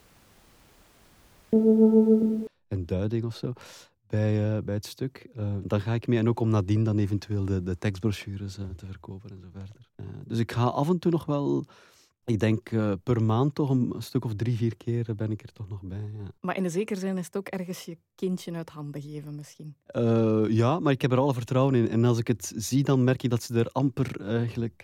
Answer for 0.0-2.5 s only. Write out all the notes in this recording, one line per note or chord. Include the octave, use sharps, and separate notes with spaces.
A3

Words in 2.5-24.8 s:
en duiding of zo bij, uh, bij het stuk. Uh, dan ga ik mee. En ook om nadien dan eventueel de, de tekstbrochures uh, te verkopen en zo verder. dus ik ga af en toe nog wel... Ik denk per maand toch een, een, stuk of drie, vier keer ben ik er toch nog bij. Ja. Maar in de zekere zin is het ook ergens je kindje uit handen geven misschien? ja, maar ik heb er alle vertrouwen in. En als ik het zie, dan merk je dat ze er amper eigenlijk...